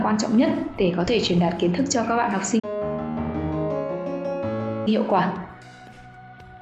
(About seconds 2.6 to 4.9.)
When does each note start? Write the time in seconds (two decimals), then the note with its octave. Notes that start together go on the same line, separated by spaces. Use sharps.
2.63 G#3
2.81 D#2
2.98 D#2
3.17 E1
3.34 D#3
3.52 G#3
3.70 C#4
3.89 F3
4.06 C#4
4.25 C#4
4.43 A2
4.60 C#4